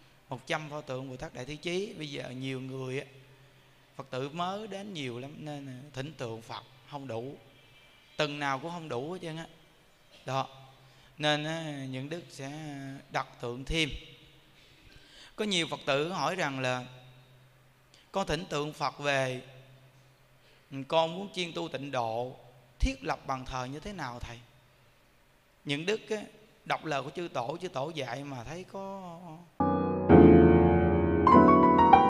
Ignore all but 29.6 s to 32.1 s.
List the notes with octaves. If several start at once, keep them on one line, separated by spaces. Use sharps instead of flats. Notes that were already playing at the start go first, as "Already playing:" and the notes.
Already playing: F#2 D#3 B3 G#5 D6
E2 C#3 F3 A3 D4
C6
D3 F#3 B3 E4 B5
C#6
B5
A#5
G5